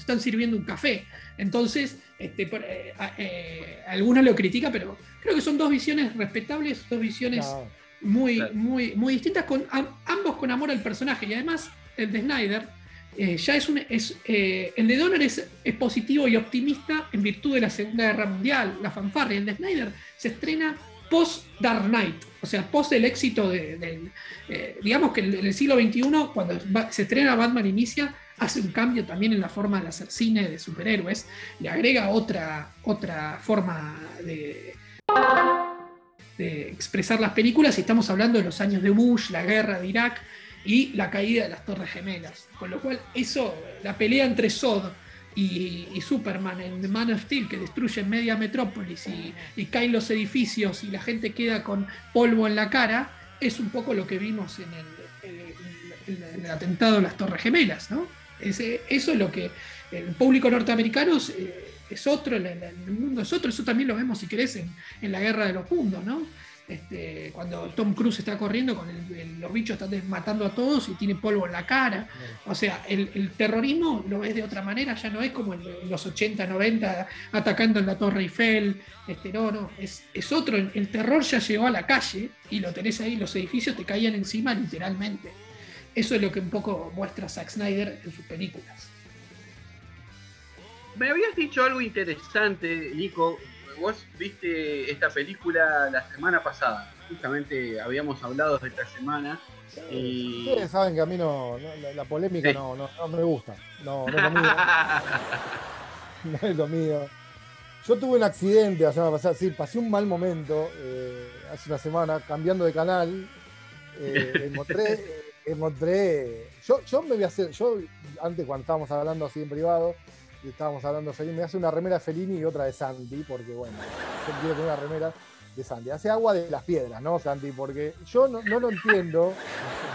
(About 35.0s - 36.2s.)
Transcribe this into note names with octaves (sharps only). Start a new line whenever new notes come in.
G#4
C4
C5
C4
F4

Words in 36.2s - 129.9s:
expresar las películas y estamos hablando de los años de Bush, la guerra de Irak y la caída de las Torres Gemelas. Con lo cual, eso, la pelea entre Zod y, Superman en The Man of Steel, que destruyen media metrópolis y, caen los edificios y la gente queda con polvo en la cara, es un poco lo que vimos en el, en- en- en el atentado de las Torres Gemelas, ¿no? Eso es lo que el público norteamericano es otro, el, mundo es otro, eso también lo vemos si querés en, en la guerra de los mundos, ¿no? Este, cuando Tom Cruise está corriendo con el- el- los bichos están matando a todos y tiene polvo en la cara. O sea, el, el terrorismo lo ves de otra manera, ya no es como en, los 80, 90, atacando en la Torre Eiffel. Este, no, no, es, es otro. El, el terror ya llegó a la calle y lo tenés ahí, los edificios te caían encima literalmente. Eso es lo que un poco muestra Zack Snyder en sus películas. Me habías dicho algo interesante, Nico. Vos viste esta película la semana pasada. Justamente habíamos hablado de esta semana. Y... Ustedes saben que a mí no, no- la, la polémica Sí. no, no, no me gusta. No, no es lo mío. no es lo mío. Yo tuve un accidente la semana pasada, sí, pasé un mal momento eh, hace una semana cambiando de canal. Eh, encontré, encontré- yo, yo me voy a hacer, yo antes cuando estábamos hablando así en privado, estábamos hablando de Fellini, me hacer una remera de Fellini y otra de Santi, porque bueno, yo quiero tener una remera de Santi. Hace agua de las piedras, ¿no, Santi? Porque yo no, no lo entiendo.